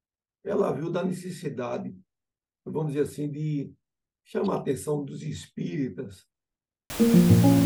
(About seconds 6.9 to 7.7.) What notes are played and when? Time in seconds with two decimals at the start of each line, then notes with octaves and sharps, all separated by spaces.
6.99 A#3
7.14 F3
7.29 A#2
7.43 C#4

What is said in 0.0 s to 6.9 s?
ela viu da necessidade, vamos dizer assim, de chamar a atenção dos espíritas